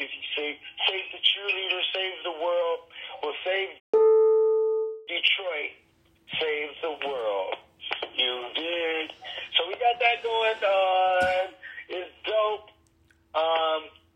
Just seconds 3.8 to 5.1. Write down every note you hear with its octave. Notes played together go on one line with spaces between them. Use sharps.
A4